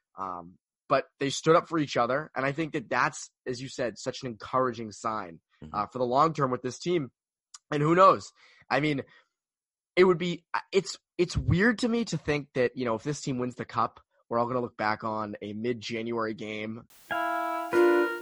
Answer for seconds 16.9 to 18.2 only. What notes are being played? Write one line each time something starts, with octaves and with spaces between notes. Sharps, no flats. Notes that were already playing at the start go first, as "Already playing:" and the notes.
E4 F5 G#5
D4 F4 A#4 B4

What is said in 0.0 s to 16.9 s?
Um, but they stood up for each other. And I think that that's, as you said, such an encouraging sign uh, for the long term with this team. And who knows? I mean, it would be, it's, it's weird to me to think that, you know, if this team wins the cup, we're all going to look back on a mid January game